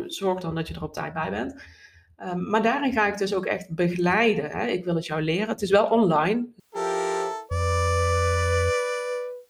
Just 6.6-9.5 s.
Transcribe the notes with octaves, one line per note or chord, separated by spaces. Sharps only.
F3 E4 G4 A4 A#4
F2 B4 D5